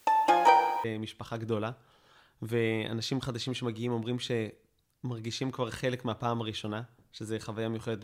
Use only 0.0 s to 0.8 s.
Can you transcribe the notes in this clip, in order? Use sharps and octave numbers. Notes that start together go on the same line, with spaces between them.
A5
F3 F4 G#5
A#4 B4 G5